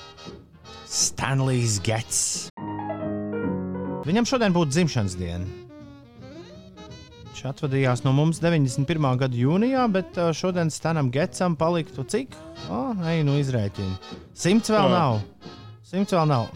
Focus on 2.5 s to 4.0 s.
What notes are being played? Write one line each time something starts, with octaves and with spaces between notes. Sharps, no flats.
G#2 D#3 G#3 A#5
A#5
G#5
E5
G#2 D#3 G#3 D#5
A#4
F#2 C#3 F#3 B4
B4
C#3 F#3 B4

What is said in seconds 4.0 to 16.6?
Viņam šodien būtu dzimšanas diena. Viņš atvadījās no mums 91. gada jūnijā, bet ā, šodien Stanam Getsam paliktu cik? O, ej, nu izrēķini. Simts vēl nav. Simts vēl nav.